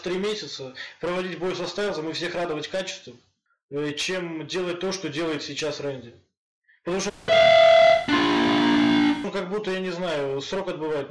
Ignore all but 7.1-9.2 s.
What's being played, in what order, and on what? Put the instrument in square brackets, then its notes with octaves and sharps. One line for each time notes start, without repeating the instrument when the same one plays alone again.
[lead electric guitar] E5 F5
D4 F4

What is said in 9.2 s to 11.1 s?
он как будто, я не знаю, срок отбывает